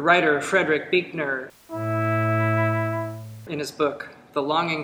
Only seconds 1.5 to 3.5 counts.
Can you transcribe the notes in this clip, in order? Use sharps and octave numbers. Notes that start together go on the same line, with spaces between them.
A2 E4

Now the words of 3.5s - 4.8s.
in his book, The Longing